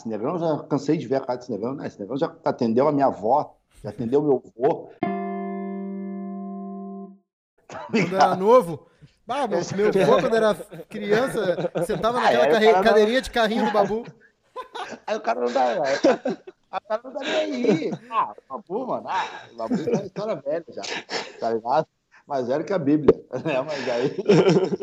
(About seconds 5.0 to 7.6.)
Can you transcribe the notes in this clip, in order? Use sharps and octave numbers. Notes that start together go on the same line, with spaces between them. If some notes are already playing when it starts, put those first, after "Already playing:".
G3 F4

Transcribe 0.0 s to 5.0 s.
Esse negrão, já cansei de ver a cara desse negrão, né? Esse negrão já atendeu a minha avó, já atendeu meu avô.